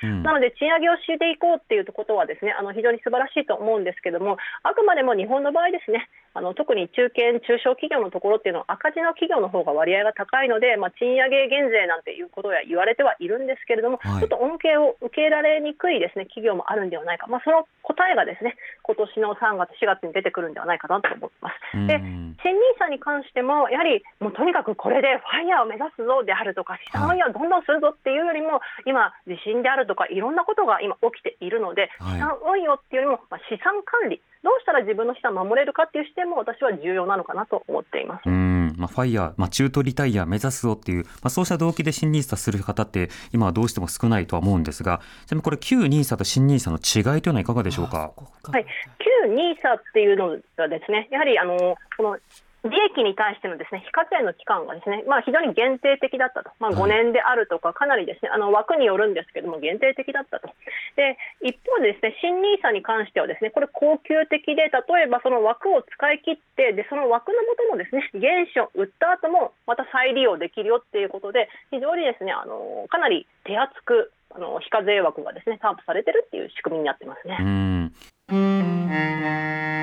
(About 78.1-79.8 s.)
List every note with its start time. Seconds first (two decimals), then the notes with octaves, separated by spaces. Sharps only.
78.30 G3
78.60 F3
78.91 D#3
79.22 D#3